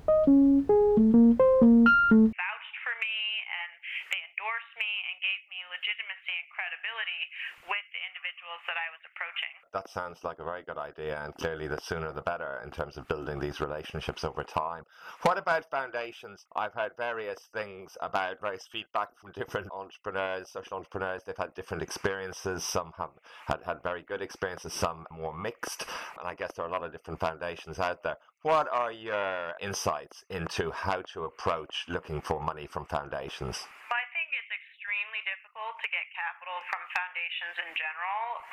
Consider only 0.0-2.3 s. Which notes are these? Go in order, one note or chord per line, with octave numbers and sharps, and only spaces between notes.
D#5
C#4
G#4
A3
A#3
C5
A#3
F6
A3